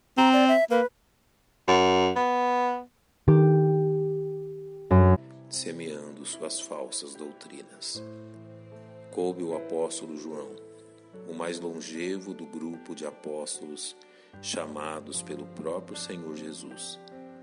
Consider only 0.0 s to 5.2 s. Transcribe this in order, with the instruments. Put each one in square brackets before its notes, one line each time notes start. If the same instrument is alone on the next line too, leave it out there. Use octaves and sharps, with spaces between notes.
[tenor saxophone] C4 [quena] A#5
[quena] D5
E5
[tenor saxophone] A#3 [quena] B4
[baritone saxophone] F#2
B3
[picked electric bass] D#3 [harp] G4
[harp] F#2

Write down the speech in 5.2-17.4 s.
semeando suas falsas doutrinas. Coube o apóstolo João, o mais longevo do grupo de apóstolos chamados pelo próprio Senhor Jesus,